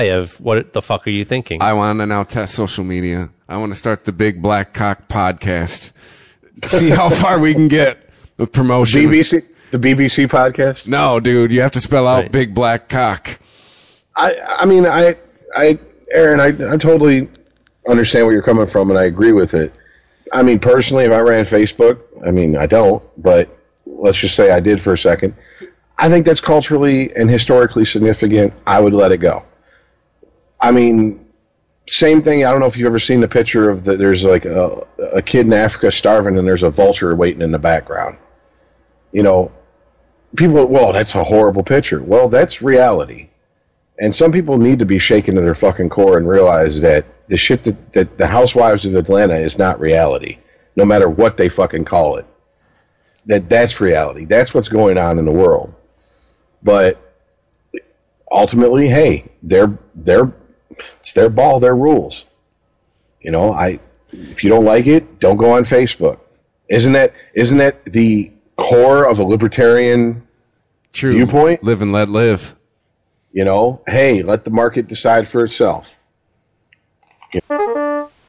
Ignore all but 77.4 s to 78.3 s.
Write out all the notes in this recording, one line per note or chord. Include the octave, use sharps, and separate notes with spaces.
D4
G#4
A#3
D4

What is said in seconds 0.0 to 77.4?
of what the fuck are you thinking? I want to now test social media. I want to start the Big Black Cock podcast. See how far we can get with promotion. BBC, the BBC podcast. No, dude, you have to spell out Right. Big Black Cock. I, I mean, I, I, Aaron, I, I totally understand where you're coming from, and I agree with it. I mean, personally, if I ran Facebook, I mean, I don't, but let's just say I did for a second. I think that's culturally and historically significant. I would let it go. I mean, same thing. I don't know if you've ever seen the picture of the, there's like a, a kid in Africa starving, and there's a vulture waiting in the background. You know, people, well, that's a horrible picture. Well, that's reality. And some people need to be shaken to their fucking core and realize that the shit that, that the Housewives of Atlanta is not reality, no matter what they fucking call it. That that's reality. That's what's going on in the world. But ultimately, hey, they're they're it's their ball, their rules. You know, I if you don't like it, don't go on Facebook. Isn't that isn't that the core of a libertarian True. Viewpoint? Live and let live. You know, hey, let the market decide for itself. You